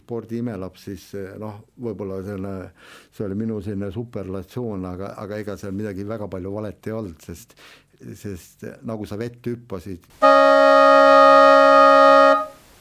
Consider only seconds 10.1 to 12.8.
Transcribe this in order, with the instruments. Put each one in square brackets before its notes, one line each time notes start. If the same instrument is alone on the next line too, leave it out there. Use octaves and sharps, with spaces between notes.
[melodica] C#4 D#5